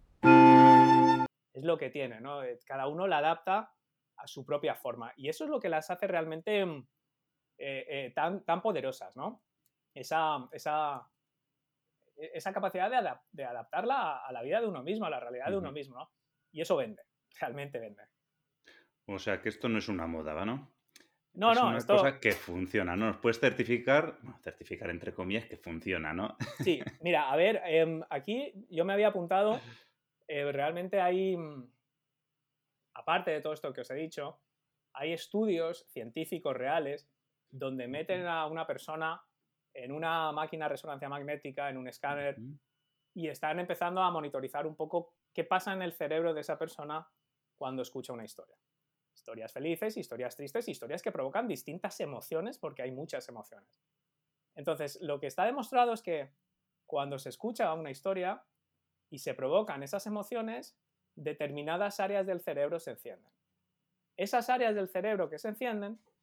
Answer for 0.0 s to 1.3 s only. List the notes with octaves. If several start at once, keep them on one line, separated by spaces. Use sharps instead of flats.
C3 E4 A5 F6 D#7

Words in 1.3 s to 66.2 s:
Es lo que tiene, ¿no? Eh, cada uno la adapta a su propia forma. Y eso es lo que las hace realmente mm, eh, eh, tan, tan poderosas, ¿no? Esa, esa, e, esa capacidad de, adaptarla a, la vida de uno mismo, a la realidad de uno mismo, ¿no? Y eso vende, realmente vende. O sea, que esto no es una moda, ¿no? No, es no, una esto... cosa que funciona, ¿no? Nos puedes certificar, bueno, certificar entre comillas que funciona, ¿no? Sí, mira, a ver, em, aquí yo me había apuntado, eh, realmente hay, mm, aparte de todo esto que os he dicho, hay estudios científicos reales donde meten a una persona en una máquina de resonancia magnética, en un escáner, y están empezando a monitorizar un poco qué pasa en el cerebro de esa persona cuando escucha una historia. Historias felices, historias tristes, historias que provocan distintas emociones porque hay muchas emociones. Entonces, lo que está demostrado es que cuando se escucha una historia y se provocan esas emociones, determinadas áreas del cerebro se encienden. Esas áreas del cerebro que se encienden